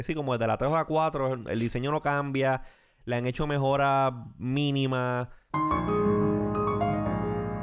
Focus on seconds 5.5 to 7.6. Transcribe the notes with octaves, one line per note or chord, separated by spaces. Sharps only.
D#3 C6
A#1 C#6
G#3 D#6
G#2
D#3
A#1
G#3 D#6
C#6
G#2
F5
D#3
D#5
A#1
G#3